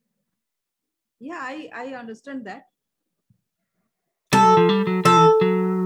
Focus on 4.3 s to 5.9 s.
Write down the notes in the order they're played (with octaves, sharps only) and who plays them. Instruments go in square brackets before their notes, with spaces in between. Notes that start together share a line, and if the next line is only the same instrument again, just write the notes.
[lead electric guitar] G3 [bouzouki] A4
[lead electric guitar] F#3
F3
G3
F#3
[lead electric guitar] F3 [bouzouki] A4
[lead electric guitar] E3
F#3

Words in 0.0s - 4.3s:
Yeah i i understand that.